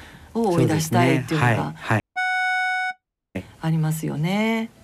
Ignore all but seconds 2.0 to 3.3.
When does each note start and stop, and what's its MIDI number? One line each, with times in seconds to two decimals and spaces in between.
2.16 2.90 78